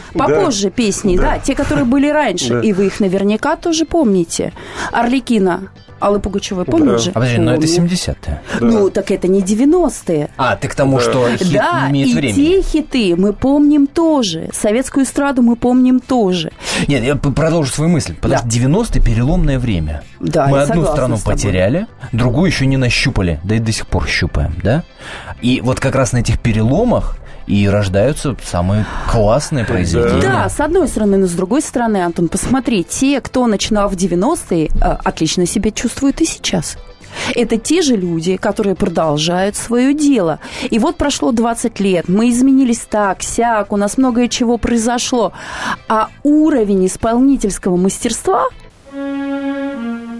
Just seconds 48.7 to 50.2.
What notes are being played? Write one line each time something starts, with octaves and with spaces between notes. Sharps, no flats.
C#4
A#3